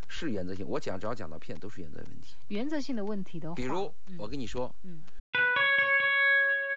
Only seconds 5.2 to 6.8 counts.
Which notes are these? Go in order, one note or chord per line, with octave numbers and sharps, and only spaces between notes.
B4
C#5
C#5
C#5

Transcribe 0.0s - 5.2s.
是原则性，我讲只要讲到骗，都是原则问题。原则性的问题的话，比如我跟你说，嗯，